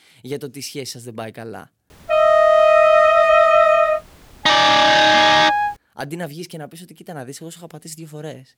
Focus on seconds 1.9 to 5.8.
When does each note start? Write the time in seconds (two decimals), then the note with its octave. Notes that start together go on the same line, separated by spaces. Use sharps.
2.10 D#5 E5
4.46 D#4 D5 G#5